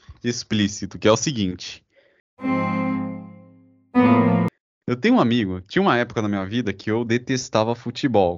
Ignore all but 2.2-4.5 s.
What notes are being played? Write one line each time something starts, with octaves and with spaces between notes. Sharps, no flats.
G#2 F3 G#3 C4
A2 F3 A#3 B3